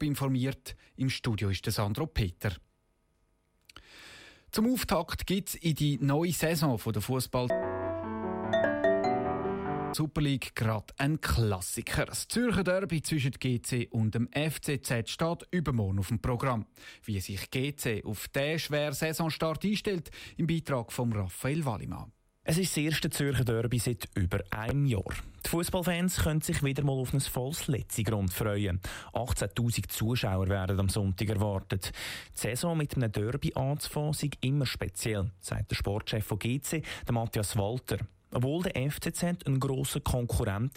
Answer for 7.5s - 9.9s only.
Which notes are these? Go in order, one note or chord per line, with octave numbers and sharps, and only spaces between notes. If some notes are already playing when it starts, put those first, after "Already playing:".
Already playing: F#3 B3 E4 E5
F#2
E4
A3
F#3
A2
E5
D4 D5
G3 E5
B2 F#5
E2
G3
D3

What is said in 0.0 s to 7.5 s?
informiert. Im Studio ist der Sandro Peter. Zum Auftakt gibt es in die neue Saison der Fußball